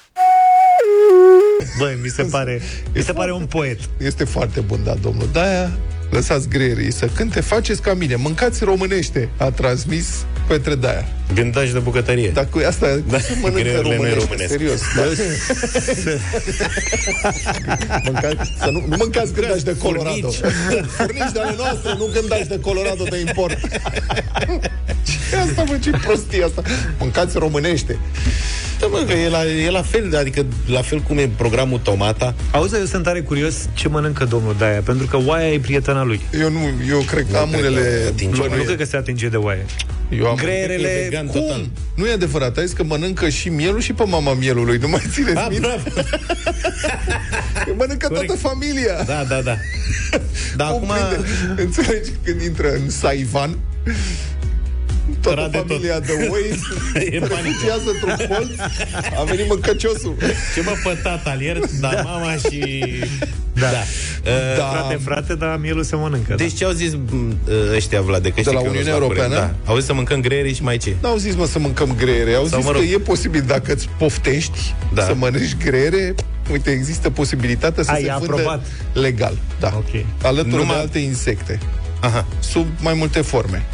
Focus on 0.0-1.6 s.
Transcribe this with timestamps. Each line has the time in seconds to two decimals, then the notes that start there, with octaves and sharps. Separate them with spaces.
0.18 F#5
0.80 A#4
0.84 G#4
1.10 F#4
1.40 G#4